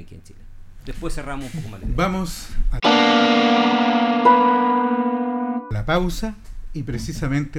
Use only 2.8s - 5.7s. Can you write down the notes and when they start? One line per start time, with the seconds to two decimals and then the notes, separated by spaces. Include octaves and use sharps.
2.85 A#3 B3 D4 F5 A5
4.25 B4 B5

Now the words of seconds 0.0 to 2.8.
aquí en Chile. Después cerramos un poco más. Vamos a